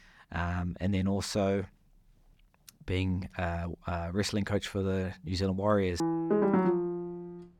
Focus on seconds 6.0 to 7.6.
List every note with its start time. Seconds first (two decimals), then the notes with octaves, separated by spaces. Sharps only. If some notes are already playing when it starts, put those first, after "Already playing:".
Already playing: E3
6.30 G#3
6.42 G3
6.54 F#3
6.65 F3